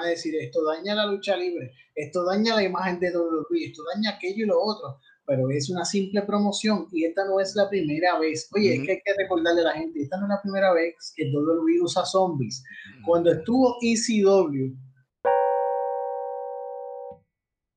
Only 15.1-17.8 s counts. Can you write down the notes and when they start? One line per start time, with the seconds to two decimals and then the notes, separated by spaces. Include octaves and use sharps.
15.25 B4 C#5 G5 A#5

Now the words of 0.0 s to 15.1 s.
a decir esto daña la lucha libre, esto daña la imagen de WWE, esto daña aquello y lo otro pero es una simple promoción y esta no es la primera vez. Oye, es que hay que recordarle a la gente, esta no es la primera vez que WWE usa zombies. Cuando estuvo ECW,